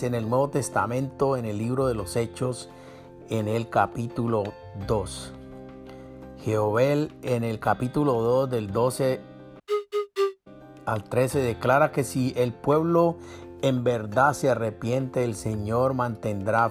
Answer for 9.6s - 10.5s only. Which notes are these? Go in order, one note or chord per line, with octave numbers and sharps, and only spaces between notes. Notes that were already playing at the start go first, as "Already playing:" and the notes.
G#4
G#4
G4